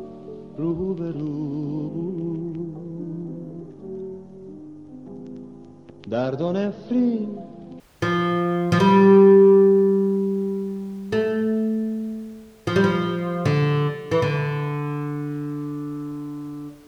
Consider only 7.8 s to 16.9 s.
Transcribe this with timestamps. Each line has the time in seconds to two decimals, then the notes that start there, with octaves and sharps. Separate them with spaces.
8.02 F3
8.72 F3
8.80 G3
11.12 A3
12.67 F3
12.76 G3
12.84 F3
13.45 D3
14.11 E3
14.22 D3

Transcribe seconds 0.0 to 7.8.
رو به رو درد و نفرین